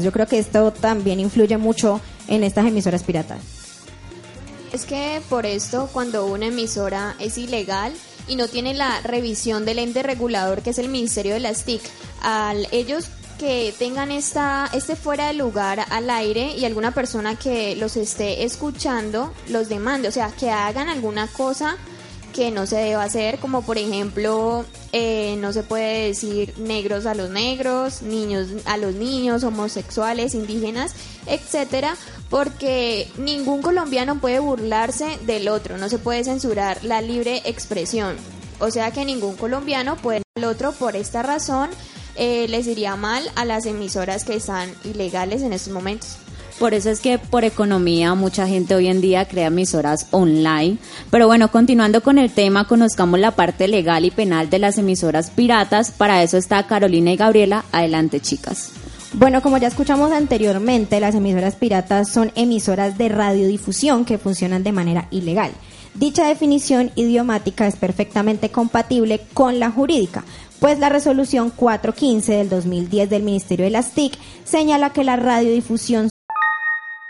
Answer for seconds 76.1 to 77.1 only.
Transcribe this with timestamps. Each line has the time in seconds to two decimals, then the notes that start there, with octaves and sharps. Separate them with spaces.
76.30 A5
76.36 D#6
76.42 A#6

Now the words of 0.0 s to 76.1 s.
Yo creo que esto también influye mucho en estas emisoras piratas. Es que por esto, cuando una emisora es ilegal y no tiene la revisión del ente regulador que es el Ministerio de las TIC, al ellos que tengan esta, este fuera de lugar al aire y alguna persona que los esté escuchando los demande, o sea, que hagan alguna cosa que no se debe hacer, como por ejemplo, eh, no se puede decir negros a los negros, niños a los niños, homosexuales, indígenas, etcétera, porque ningún colombiano puede burlarse del otro, no se puede censurar la libre expresión. O sea que ningún colombiano puede al otro por esta razón eh, les iría mal a las emisoras que están ilegales en estos momentos. Por eso es que por economía mucha gente hoy en día crea emisoras online. Pero bueno, continuando con el tema, conozcamos la parte legal y penal de las emisoras piratas. Para eso está Carolina y Gabriela. Adelante, chicas. Bueno, como ya escuchamos anteriormente, las emisoras piratas son emisoras de radiodifusión que funcionan de manera ilegal. Dicha definición idiomática es perfectamente compatible con la jurídica, pues la resolución 415 del 2010 del Ministerio de las TIC señala que la radiodifusión